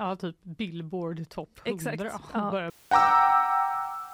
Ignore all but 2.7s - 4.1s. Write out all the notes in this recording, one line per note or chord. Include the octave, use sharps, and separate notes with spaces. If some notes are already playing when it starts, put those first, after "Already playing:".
F#5 G5 A#5 D6 E6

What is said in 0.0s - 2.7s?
Ja, typ Billboard topp 100 Exakt, ja.